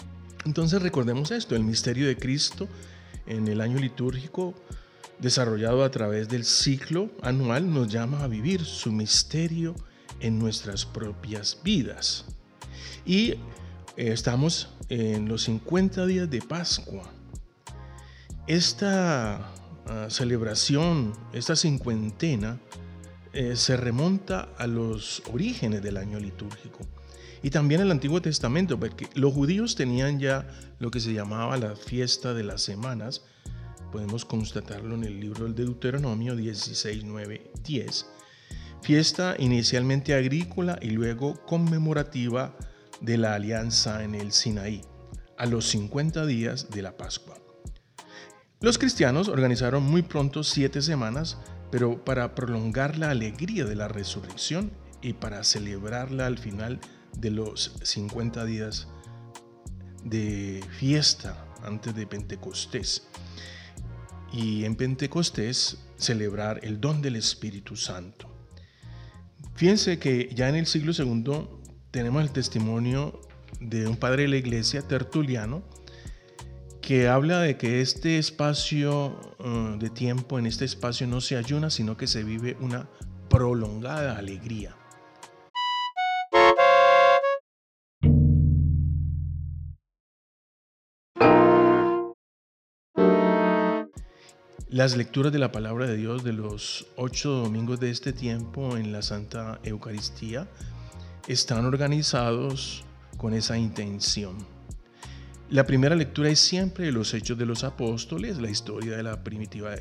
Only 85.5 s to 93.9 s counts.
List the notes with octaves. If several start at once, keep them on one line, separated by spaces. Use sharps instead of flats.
B5
F#5
F4 A4 C#5 A#5 C6 C#6
C5 C#5 F5
C#5
E1 E2 D3 A#3
B1 D#4 F4 A#4 G5 A5
F#3 A3 D4 D#4 G4 A#4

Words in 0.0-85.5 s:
Entonces recordemos esto, el misterio de Cristo en el año litúrgico desarrollado a través del ciclo anual nos llama a vivir su misterio en nuestras propias vidas. Y eh, estamos en los 50 días de Pascua. Esta ah, celebración, esta cincuentena, eh, se remonta a los orígenes del año litúrgico. Y también el Antiguo Testamento, porque los judíos tenían ya lo que se llamaba la fiesta de las semanas, podemos constatarlo en el libro del Deuteronomio 16, 9, 10, fiesta inicialmente agrícola y luego conmemorativa de la alianza en el Sinaí, a los 50 días de la Pascua. Los cristianos organizaron muy pronto siete semanas, pero para prolongar la alegría de la resurrección y para celebrarla al final de los 50 días de fiesta antes de Pentecostés. Y en Pentecostés celebrar el don del Espíritu Santo. Fíjense que ya en el siglo II tenemos el testimonio de un padre de la iglesia, Tertuliano, que habla de que este espacio uh, de tiempo, en este espacio no se ayuna, sino que se vive una prolongada alegría.